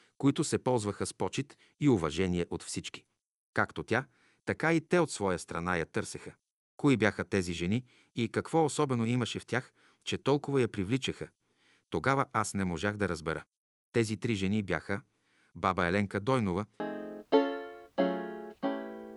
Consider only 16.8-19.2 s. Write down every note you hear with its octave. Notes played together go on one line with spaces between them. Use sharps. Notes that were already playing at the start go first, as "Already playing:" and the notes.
Already playing: F3 A3 C4 D#4 G#4
C#4 F4 A4
F#3 A3 C#4 F4 G#4
A3 C#4 E4 G4 B4